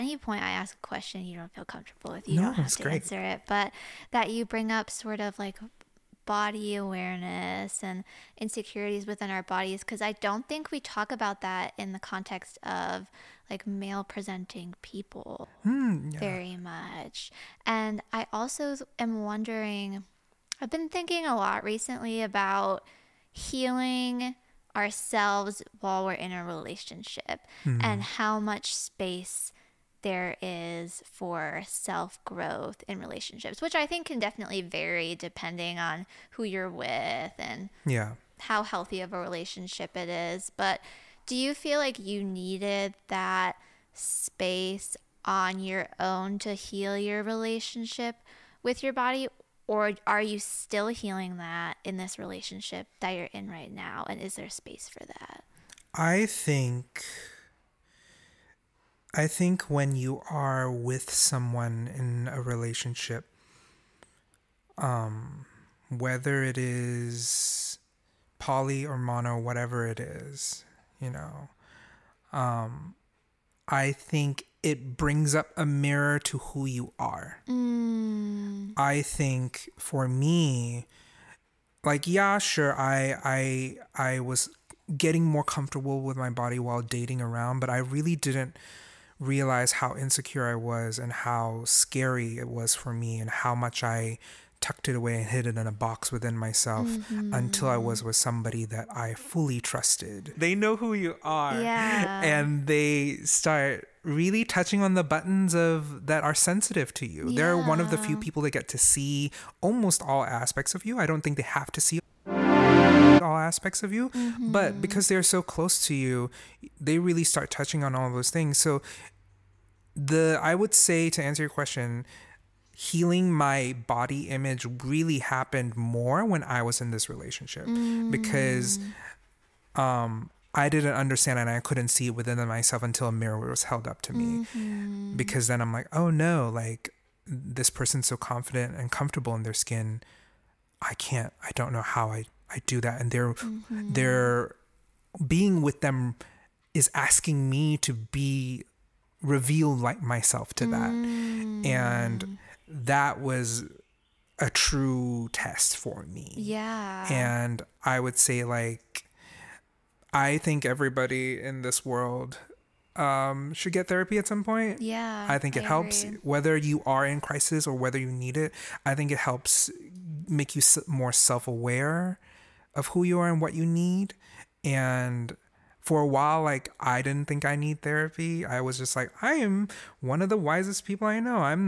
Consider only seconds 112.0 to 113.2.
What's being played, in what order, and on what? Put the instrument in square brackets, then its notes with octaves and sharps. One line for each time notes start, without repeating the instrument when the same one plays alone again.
[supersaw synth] F2 C3 G3 D4 F4